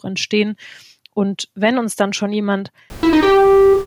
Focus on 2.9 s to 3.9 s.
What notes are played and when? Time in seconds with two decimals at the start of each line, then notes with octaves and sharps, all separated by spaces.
3.03 E4
3.13 D#4
3.23 G4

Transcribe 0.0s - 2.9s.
entstehen. Und wenn uns dann schon jemand